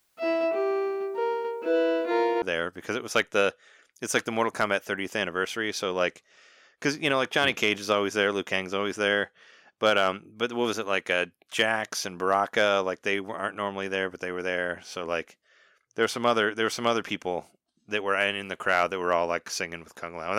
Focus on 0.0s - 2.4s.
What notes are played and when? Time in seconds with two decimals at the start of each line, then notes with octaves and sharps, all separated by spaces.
0.19 E4 E5
0.53 G4
1.16 A#4
1.62 E4 B4
2.06 F4 A#4